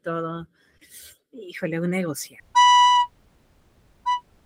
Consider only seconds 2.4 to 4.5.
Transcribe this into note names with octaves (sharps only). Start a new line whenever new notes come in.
B5
B5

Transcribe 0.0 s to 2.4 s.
todo. Híjole, un negocio.